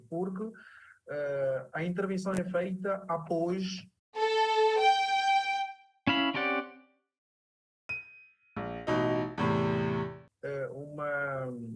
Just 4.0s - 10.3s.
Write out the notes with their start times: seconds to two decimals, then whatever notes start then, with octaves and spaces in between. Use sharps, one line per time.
4.17 A4
4.79 G5
6.07 C#4 E4 F5 B5
6.34 C4 C#4 G4 D5 F#5
7.89 D#7
8.56 A#1
8.87 A1 B2 D#4
9.38 E2 A2 C3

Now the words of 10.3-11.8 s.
uh, uma